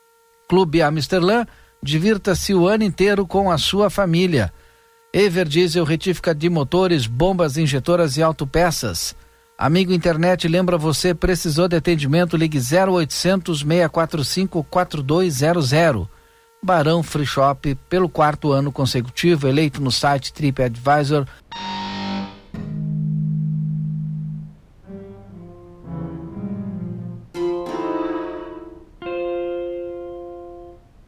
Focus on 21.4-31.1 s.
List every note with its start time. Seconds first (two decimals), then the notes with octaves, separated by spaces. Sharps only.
21.52 G2 A#5
22.54 D#3 G#3
24.84 G#2 G3
25.32 F3
25.82 D#2 C#3 E3 F3 B3
26.28 G#2 B2 F3 G3 G#3
26.68 A#2 F3
27.34 F3 C5 B5
27.66 C4 D#4 E4 F#4 A4
29.02 F4 C5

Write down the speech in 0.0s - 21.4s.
Clube Amsterdã, divirta-se o ano inteiro com a sua família. Ever Diesel retífica de motores, bombas injetoras e autopeças. Amigo internet, lembra você, precisou de atendimento, ligue 0800 645 4200. Barão Free Shop, pelo quarto ano consecutivo, eleito no site TripAdvisor,